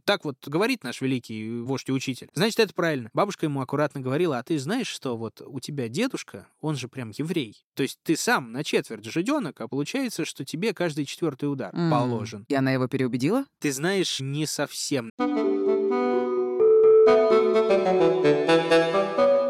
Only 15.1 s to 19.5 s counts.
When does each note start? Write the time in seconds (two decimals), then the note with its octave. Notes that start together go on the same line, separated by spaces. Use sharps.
15.19 B3 D4
15.36 A3
15.44 G4
15.66 A3 G4
15.90 B3 B4
16.13 F#4
16.37 F#4
16.60 A4
16.84 A4
17.07 B3 E5
17.31 A3 F#4
17.53 A3 F#4
17.69 G3
17.77 F#4
17.85 F#3
18.00 E3 F#4
18.23 D3 E5
18.47 E3 E5
18.70 E3 E5
18.94 G3 D6
19.18 B3 C#5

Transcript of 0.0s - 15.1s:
Так вот говорит наш великий вождь и учитель. Значит, это правильно. Бабушка ему аккуратно говорила, а ты знаешь, что вот у тебя дедушка, он же прям еврей. То есть ты сам на четверть жиденок, а получается, что тебе каждый четвертый удар М. положен. И она его переубедила? Ты знаешь, не совсем.